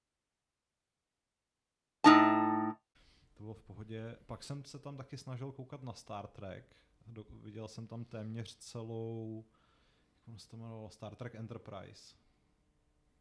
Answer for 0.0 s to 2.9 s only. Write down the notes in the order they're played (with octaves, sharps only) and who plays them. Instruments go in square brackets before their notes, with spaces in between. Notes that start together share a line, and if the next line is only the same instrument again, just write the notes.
[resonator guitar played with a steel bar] A2 D#4 A5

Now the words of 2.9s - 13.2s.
to bylo v pohodě. Pak jsem se tam taky snažil koukat na Star Trek. Do, viděl jsem tam téměř celou, jak ono se to jmenovalo, Star Trek Enterprise.